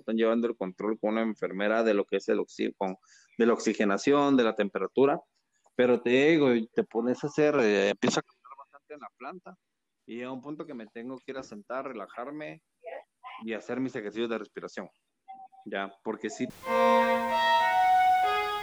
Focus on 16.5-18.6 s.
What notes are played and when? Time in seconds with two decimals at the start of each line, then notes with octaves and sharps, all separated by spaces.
16.65 A#3 C5
17.30 E5 A#5
17.62 F#5
18.25 G#4